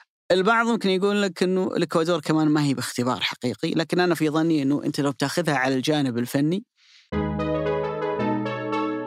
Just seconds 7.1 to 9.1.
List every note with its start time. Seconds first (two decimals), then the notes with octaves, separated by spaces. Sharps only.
7.12 D#2 D#3 G#3 D#4 G#4 B4
7.39 B4 D#5
7.54 C#5
7.65 G#4 B4
7.83 A4
8.01 G#4 B4
8.19 B2 G#3 D#4 A4
8.45 A4 C#5
8.72 A4 C#5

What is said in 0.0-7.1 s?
البعض ممكن يقول لك إنه الإكوادور كمان ما هي باختبار حقيقي، لكن أنا في ظني إنه أنت لو بتاخذها على الجانب الفني